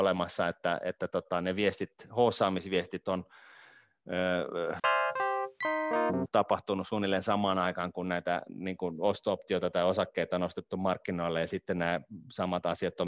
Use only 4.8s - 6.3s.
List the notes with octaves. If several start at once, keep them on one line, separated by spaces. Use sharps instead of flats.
C5 D5 E5 G#5 C6 F6
G4 C5
D#4 C6 B6
A#3 D#4 F4
F#2 C3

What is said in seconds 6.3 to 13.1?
tapahtunut suunnilleen samaan aikaan, kun näitä niin kuin osto-optioita tai osakkeita on nostettu markkinoille ja sitten nämä samat asiat on